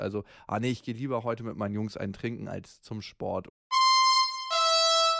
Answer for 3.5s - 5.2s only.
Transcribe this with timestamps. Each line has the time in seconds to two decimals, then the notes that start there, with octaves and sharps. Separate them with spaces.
3.72 C6
4.52 E5